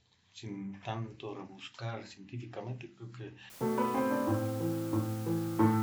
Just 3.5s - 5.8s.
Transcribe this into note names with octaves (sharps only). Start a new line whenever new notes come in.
B2 A3 A4
B3 B4
C4 C5
D4 D5
A2 C4 C5
E3
A2
E3
A2 A3 A4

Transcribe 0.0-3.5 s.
sin tanto rebuscar científicamente, creo que